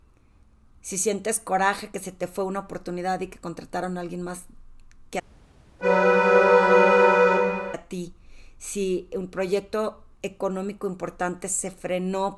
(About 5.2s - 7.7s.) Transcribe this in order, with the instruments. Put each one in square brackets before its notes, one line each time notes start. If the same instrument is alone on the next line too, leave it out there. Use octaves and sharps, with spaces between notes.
[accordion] F#3 G3 B4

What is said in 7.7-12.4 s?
a ti, si un proyecto económico importante se frenó